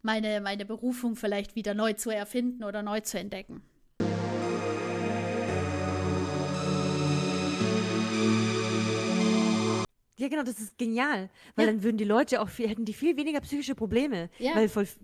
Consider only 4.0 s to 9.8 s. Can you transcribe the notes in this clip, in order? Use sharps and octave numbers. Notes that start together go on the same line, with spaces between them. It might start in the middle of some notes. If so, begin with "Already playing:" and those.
Already playing: G#2 F3 A#3
D#6
F#2 D3 F#3 D#6
E6
D#6
A2 F#3 A3
D6
C6